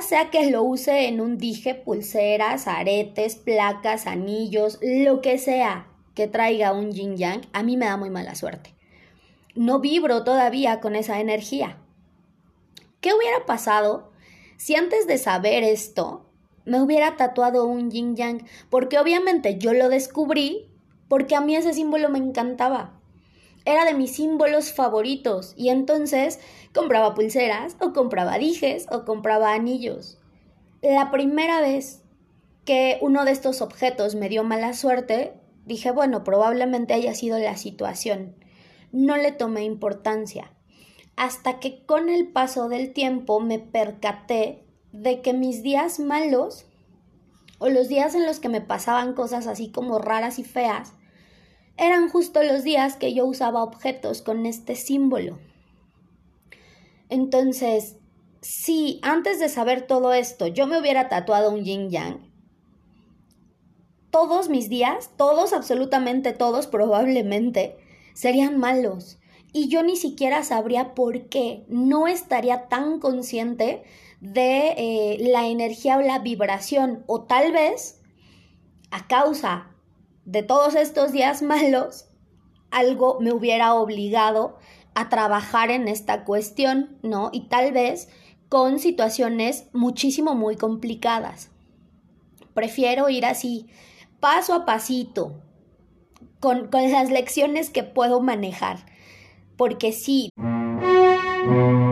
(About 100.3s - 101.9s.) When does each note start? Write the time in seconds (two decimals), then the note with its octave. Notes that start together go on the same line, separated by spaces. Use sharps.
100.40 A#2
100.81 F#4
101.47 B2